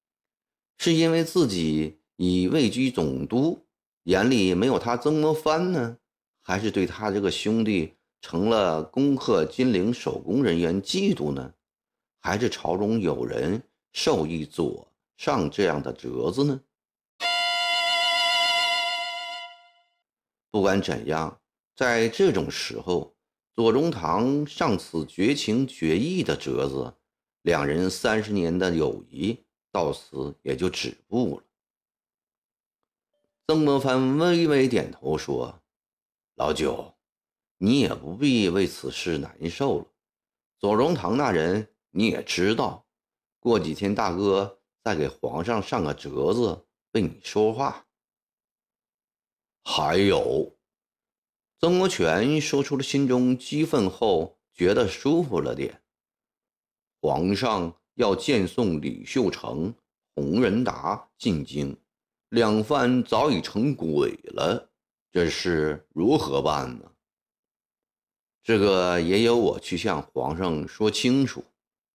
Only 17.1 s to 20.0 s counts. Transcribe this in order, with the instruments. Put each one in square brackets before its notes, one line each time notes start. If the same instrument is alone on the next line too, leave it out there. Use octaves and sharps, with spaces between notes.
[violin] F5 B5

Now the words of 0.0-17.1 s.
是因为自己已位居总督，眼里没有他曾国藩呢，还是对他这个兄弟成了攻克金陵手工人员嫉妒呢？还是朝中有人授意左上这样的折子呢？